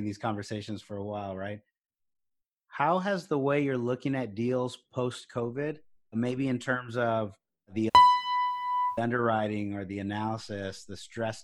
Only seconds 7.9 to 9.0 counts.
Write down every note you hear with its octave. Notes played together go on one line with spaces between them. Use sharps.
B5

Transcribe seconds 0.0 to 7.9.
in these conversations for a while, right? How has the way you're looking at deals post-COVID, maybe in terms of the